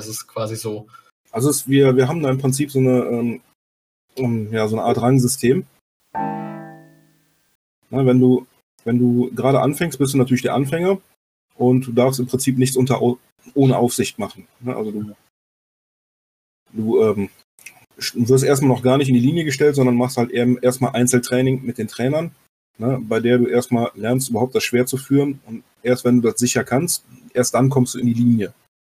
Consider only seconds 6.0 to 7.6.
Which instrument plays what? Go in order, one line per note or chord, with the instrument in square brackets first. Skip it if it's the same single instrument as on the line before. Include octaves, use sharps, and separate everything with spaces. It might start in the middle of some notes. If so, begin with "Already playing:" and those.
[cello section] D#3 G#3 C#4 E4 [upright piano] G5 A5